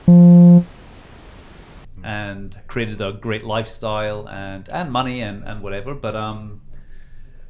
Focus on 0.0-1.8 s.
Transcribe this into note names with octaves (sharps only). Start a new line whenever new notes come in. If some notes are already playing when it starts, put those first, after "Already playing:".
F3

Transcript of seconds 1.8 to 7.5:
and created a great lifestyle and and money and and whatever. But um,